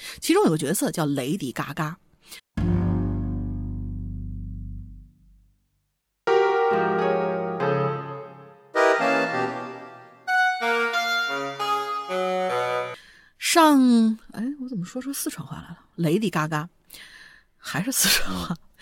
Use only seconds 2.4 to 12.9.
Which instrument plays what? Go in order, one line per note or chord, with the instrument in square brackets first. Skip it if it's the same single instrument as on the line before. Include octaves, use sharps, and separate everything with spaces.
[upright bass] G1 F3
[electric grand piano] F#4 G4 A#4
[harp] G#2 F3
G#4 C#5
[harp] C#3 F3 C5 [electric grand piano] G#4 A4
[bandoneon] E4 G4 A#4 B4 D#5
E3 A#3 C#4 F5 A5
B2 G4
[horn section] F#5
A#3
F5
C#3
G#4
F#3
B2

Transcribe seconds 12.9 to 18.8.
上，哎，我怎么说出四川话来了？雷迪嘎嘎，还是四川话。